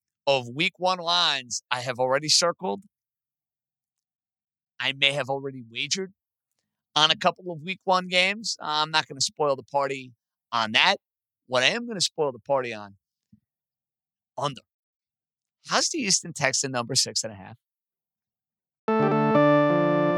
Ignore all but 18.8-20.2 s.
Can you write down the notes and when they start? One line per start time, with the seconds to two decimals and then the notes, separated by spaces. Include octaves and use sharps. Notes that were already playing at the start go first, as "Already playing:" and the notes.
18.88 A3 A4
19.00 D3 G4
19.11 A3 A4
19.35 D3 D4 D5
19.70 F3